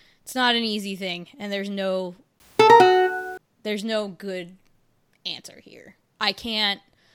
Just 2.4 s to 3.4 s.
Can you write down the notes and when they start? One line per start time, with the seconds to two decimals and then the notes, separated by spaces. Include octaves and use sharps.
2.59 A4
2.70 A#4
2.80 F#4